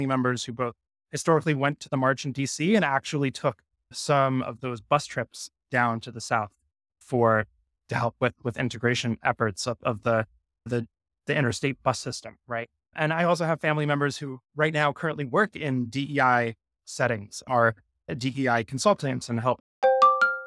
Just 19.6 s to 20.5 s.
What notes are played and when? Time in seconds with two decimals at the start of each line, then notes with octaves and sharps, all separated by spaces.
19.83 C5 G5
20.02 D6
20.21 F6